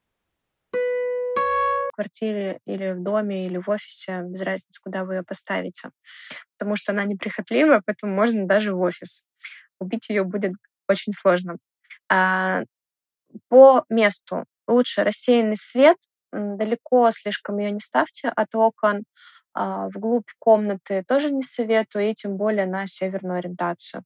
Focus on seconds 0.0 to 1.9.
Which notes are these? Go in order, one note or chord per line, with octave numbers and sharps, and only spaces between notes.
B4
C#5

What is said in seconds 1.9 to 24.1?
квартире или в доме, или в офисе, без разницы, куда вы ее поставите, потому что она неприхотливая, поэтому можно даже в офис. Убить ее будет очень сложно. А, по месту лучше рассеянный свет, далеко слишком ее не ставьте от окон, а, вглубь комнаты тоже не советую, и тем более на северную ориентацию.